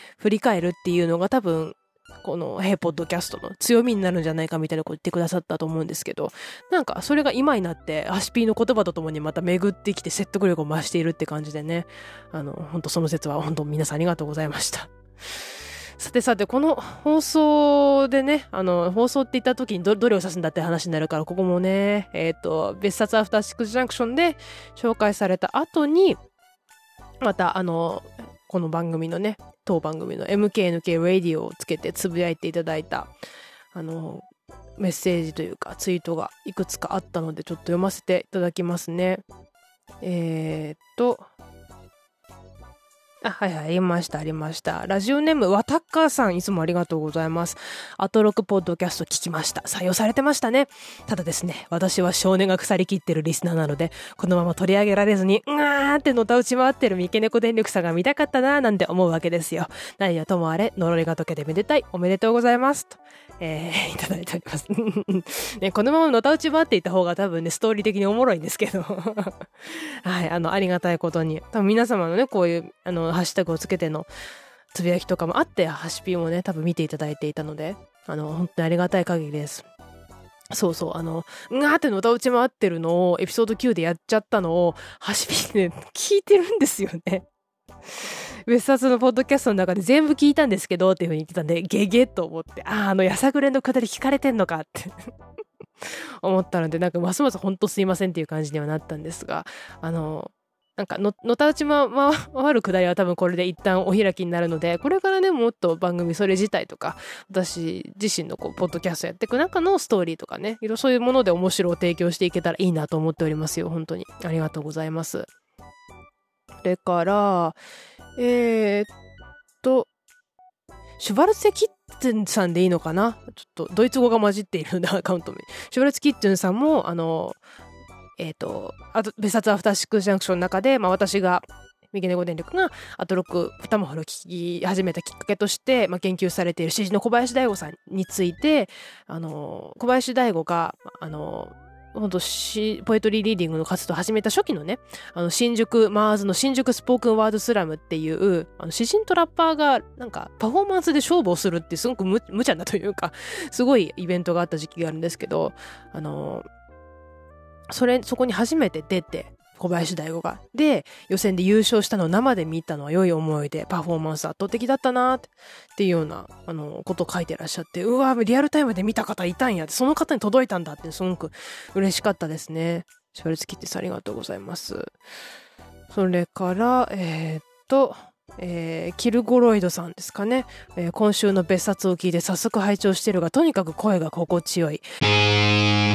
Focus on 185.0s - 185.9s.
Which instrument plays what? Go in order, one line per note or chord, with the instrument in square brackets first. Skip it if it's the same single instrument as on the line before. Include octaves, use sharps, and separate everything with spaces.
[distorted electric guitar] G#2 G#4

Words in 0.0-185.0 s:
振り返るっていうのが多分、この、ヘイポッドキャストの強みになるんじゃないかみたいなこと言ってくださったと思うんですけど、なんかそれが今になって、ハシピーの言葉とともにまた巡ってきて説得力を増しているって感じでね、あの、本当その説は本当皆さんありがとうございました。さてさて、この放送でね、あの、放送って言った時にど、どれを指すんだって話になるから、ここもね、えっ、ー、と、別冊アフターシックスジャンクションで紹介された後に、また、あの、この番組のね、当番組の MKNK ラディオをつけてつぶやいていただいた、あの、メッセージというかツイートがいくつかあったので、ちょっと読ませていただきますね。えー、っと、あ、はいはい、ありました、ありました。ラジオネーム、わたっかーさん、いつもありがとうございます。アトロクポッドキャスト聞きました。採用されてましたね。ただですね、私は少年が腐りきってるリスナーなので、このまま取り上げられずに、うわーってのた打ち回ってる三毛猫電力さんが見たかったなーなんて思うわけですよ。何やともあれ、呪いが解けてめでたい。おめでとうございます。と、えー、 いただいております。ね、このままのた打ち回っていた方が多分ね、ストーリー的におもろいんですけど。はい、あの、ありがたいことに。多分皆様のね、こういう、あの、ハッシュタグをつけてのつぶやきとかもあって、ハシピもね、多分見ていただいていたので、あの、本当にありがたい限りです。そうそう、あの、んがーってのた打ち回ってるのを、エピソード9でやっちゃったのを、ハシピね、聞いてるんですよね。別冊のポッドキャストの中で全部聞いたんですけど、っていう風に言ってたんで、ゲゲと思って、ああ、あの、やさぐれのくだり聞かれてんのかって思ったので、なんかますますほんとすいませんっていう感じにはなったんですが、あの、なんかの、のたうちま、回るくだりは多分これで一旦お開きになるので、これからね、もっと番組それ自体とか、私自身のこう、ポッドキャストやっていく中のストーリーとかね、いろそういうもので面白を提供していけたらいいなと思っておりますよ、本当に。ありがとうございます。それから、えー、っと、シュバルツェ・キットゥンさんでいいのかな？ちょっと、ドイツ語が混じっているアカウント名。シュバルツェ・キットゥンさんも、あの、えっ、ー、と、あと、別冊アフターシックスジャンクションの中で、まあ私が、右ネゴ電力がアトロック二マホル聞き始めたきっかけとして、まあ、研究されている詩人の小林大吾さんについて、あの、小林大吾が、あの、本当し、ポエトリーリーディングの活動を始めた初期のね、あの、新宿、マーズの新宿スポークンワードスラムっていう、あの、詩人とラッパーが、なんか、パフォーマンスで勝負をするってすごく無無茶なというか、すごいイベントがあった時期があるんですけど、あの、それ、そこに初めて出て、小林大吾が。で、予選で優勝したのを生で見たのは良い思いで、パフォーマンス圧倒的だったなっていうような、あの、こと書いてらっしゃって、うわ、リアルタイムで見た方いたんやって、その方に届いたんだって、すごく嬉しかったですね。シャルツキッティスありがとうございます。それから、えー、っと、えー、キルゴロイドさんですかね、えー、今週の別冊を聞いて早速拝聴してるが、とにかく声が心地よい。